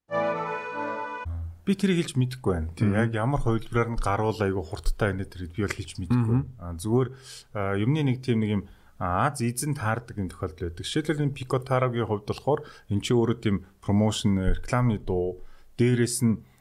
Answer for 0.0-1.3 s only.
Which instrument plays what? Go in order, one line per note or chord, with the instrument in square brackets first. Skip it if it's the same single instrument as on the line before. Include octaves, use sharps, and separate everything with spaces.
[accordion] A2 E3 B3 D5
B4
A4
B4
A2 A3 D4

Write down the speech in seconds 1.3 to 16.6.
Би тэрийг хэлж мэдэхгүй байна. Тийм яг ямар хувилбараар нь гаруул айгу хурдтай байна тэрийг би бол хэлж мэдэхгүй. Аа зүгээр юмны нэг тийм нэг юм Аз эзэн таардаг юм тохиолдол байдаг. Жишээлбэл энэ Pico Taro-гийн хувьд болохоор эн чинь өөрөө тийм промошн рекламны дуу, дээрээс нь